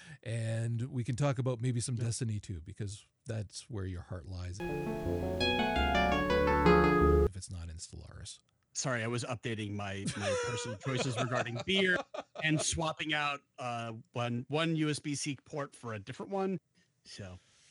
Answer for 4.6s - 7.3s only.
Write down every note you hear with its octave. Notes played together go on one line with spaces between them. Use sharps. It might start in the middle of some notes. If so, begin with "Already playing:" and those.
Already playing: F3 G#5
D3
A3
F2
F#3
B2 G#5
A3 F#5
C#2 F5
F#3 D5
D3 C#5
D2 B4
D2 A4
F3 G#4
D3 G#4
D2